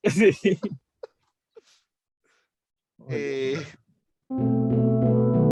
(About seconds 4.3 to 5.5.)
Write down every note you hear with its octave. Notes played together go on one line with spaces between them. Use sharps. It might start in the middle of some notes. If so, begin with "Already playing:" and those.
Already playing: C4
B2 A3
B2 A3
B2 A3 B3
D#3 F#3 A3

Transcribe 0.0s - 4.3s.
Sí. Eh,